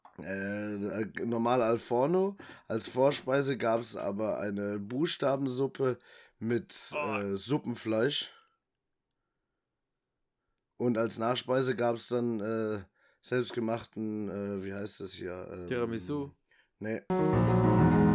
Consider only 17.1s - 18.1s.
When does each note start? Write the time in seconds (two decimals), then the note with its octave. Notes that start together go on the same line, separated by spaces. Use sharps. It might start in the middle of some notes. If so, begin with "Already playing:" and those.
Already playing: F#3
17.19 D#3
17.33 A#1
17.48 F#3
17.64 G#2
17.79 E2
17.93 G#3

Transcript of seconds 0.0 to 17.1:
Äh, normal al forno. Als Vorspeise gab es aber eine Buchstabensuppe mit äh, Suppenfleisch. Und als Nachspeise gab es dann äh, selbstgemachten, äh, wie heißt das hier? Ähm, Tiramisu? Nee,